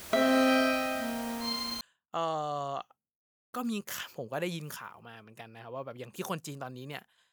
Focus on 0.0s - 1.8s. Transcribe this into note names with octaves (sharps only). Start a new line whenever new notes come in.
C4 D#5 E5 G5
A#3
C6 C7